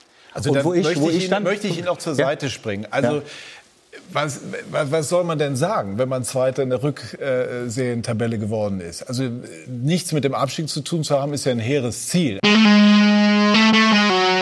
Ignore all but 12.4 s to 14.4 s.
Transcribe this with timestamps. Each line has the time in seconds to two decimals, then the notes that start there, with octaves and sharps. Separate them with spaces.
12.44 G#3
12.55 A3
12.65 G#3
13.54 A3
13.73 A3
13.92 G#3
14.10 F#3